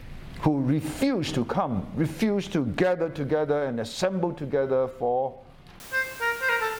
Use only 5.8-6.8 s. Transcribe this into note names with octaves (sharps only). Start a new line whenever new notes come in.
C5
A#4
C5
A#4
A4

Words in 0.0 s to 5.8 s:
who refuse to come, refuse to gather together and assemble together for